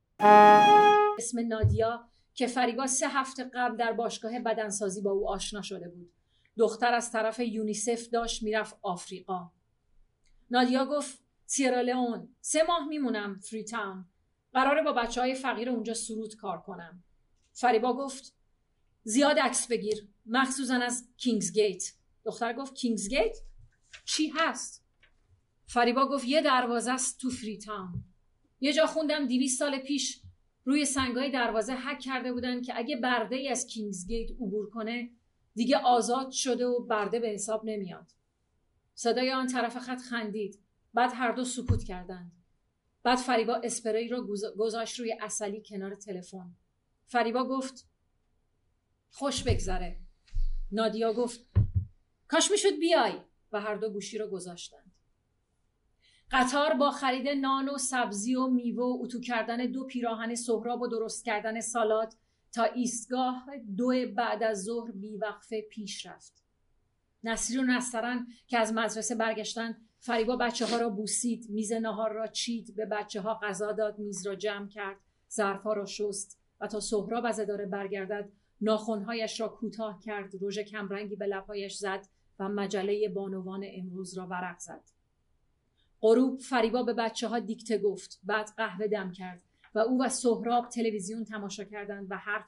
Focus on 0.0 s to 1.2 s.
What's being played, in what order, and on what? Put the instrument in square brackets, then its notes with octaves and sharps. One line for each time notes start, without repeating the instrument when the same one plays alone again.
[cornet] G#3 [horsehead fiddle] G#5
[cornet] G#4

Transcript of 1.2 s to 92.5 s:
اسم نادیا که فریبا سه هفته قبل در باشگاه بدنسازی با او آشنا شده بود. دختر از طرف یونیسف داشت می‌رفت آفریقا. نادیا گفت سیرالئون سه ماه میمونم فری تاون. قراره با بچه های فقیر اونجا سرود کار کنم. فریبا گفت زیاد عکس بگیر مخصوصا از کینگز گیت دختر گفت کینگز گیت چی هست؟ فریبا گفت یه دروازه است تو فری تاون. یه جا خوندم دویست سال پیش روی سنگای دروازه حک کرده بودن که اگه برده ای از کینگز گیت عبور کنه دیگه آزاد شده و برده به حساب نمیاد. صدای آن طرف خط خندید. بعد هر دو سکوت کردند. بعد فریبا اسپری رو گذاشت روی اصلی کنار تلفن. فریبا گفت خوش بگذره. نادیا گفت کاش می‌شد بیای. و هر دو گوشی رو گذاشتند. قطار با خرید نان و سبزی و میوه و اتو کردن دو پیراهن سهراب و درست کردن سالات تا ایستگاه دو بعد از ظهر بیوقفه پیش رفت. نصیر و نسترن که از مدرسه برگشتن فریبا بچه ها را بوسید میز نهار را چید به بچه ها غذا داد میز را جمع کرد ظرفها را شست و تا سهراب از اداره برگردد ناخونهایش را کوتاه کرد رژ کمرنگی به لبهایش زد و مجله بانوان امروز را ورق زد. غروب فریبا به بچه ها دیکته گفت. بعد قهوه دم کرد و او و سهراب تلویزیون تماشا کردند و حرف